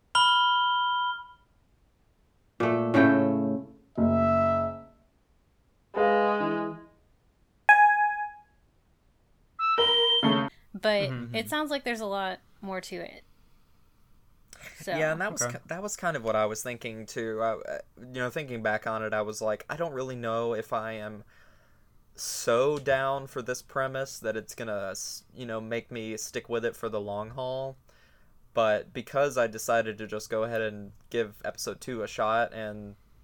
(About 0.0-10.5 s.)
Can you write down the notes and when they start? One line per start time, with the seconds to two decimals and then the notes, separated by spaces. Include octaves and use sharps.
0.15 B5 F6 G7
2.60 A#2 A3
2.94 A2 C#3 A3 G5
3.98 F#1 E5
5.96 G#3 G#4 B4 F5
6.40 E3
7.69 G#5
9.59 E6
9.78 A#4 B5 G7
10.23 C#3 A3